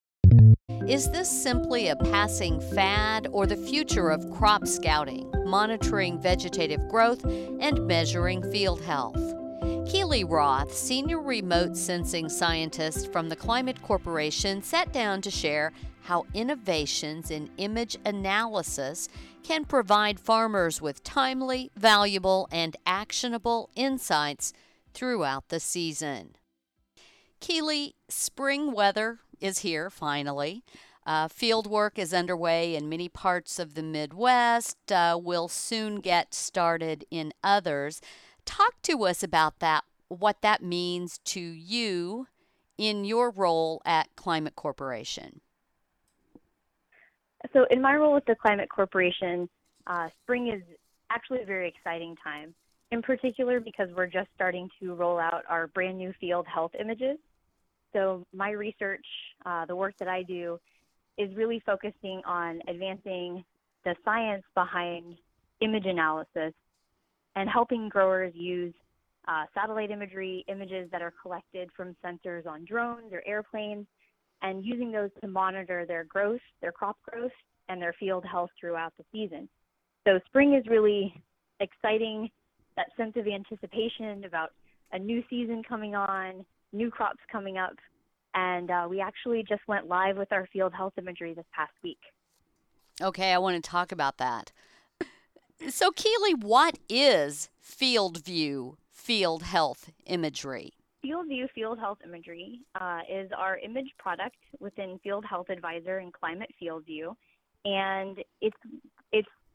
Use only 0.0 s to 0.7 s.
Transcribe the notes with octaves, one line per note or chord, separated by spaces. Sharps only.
F#2
A#2
A2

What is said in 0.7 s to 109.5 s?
Is this simply a passing fad or the future of crop scouting, monitoring vegetative growth, and measuring field health? Keely Roth, senior remote sensing scientist from the Climate Corporation, sat down to share how innovations in image analysis can provide farmers with timely, valuable, and actionable insights throughout the season. Keely, spring weather is here finally. Uh, field work is underway in many parts of the Midwest. Uh, will soon get started in others. Talk to us about that, what that means to you in your role at Climate Corporation. So, in my role with the Climate Corporation, uh, spring is actually a very exciting time in particular because we're just starting to roll out our brand new field health images. So, my research, uh, the work that I do, is really focusing on advancing the science behind image analysis and helping growers use uh, satellite imagery, images that are collected from sensors on drones or airplanes, and using those to monitor their growth, their crop growth, and their field health throughout the season. So, spring is really exciting that sense of anticipation about a new season coming on, new crops coming up, and uh, we actually just went live with our field health imagery this past week. Okay, I want to talk about that. So, Keely, what is Field View Field Health Imagery? Field View Field Health Imagery uh, is our image product within Field Health Advisor and Climate Field View, and it's it's